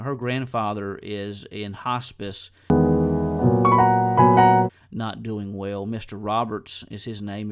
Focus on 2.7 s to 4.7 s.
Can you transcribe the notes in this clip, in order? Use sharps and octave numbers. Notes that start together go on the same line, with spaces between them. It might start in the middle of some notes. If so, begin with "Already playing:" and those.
Already playing: E2 D#3 G#3 B3
A#2 F#3 B3
C#6
B5
F#5 A#5
A#2 F#3 B3 G#5 B5
F#5 A#5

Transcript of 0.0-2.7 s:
Her grandfather is in hospice,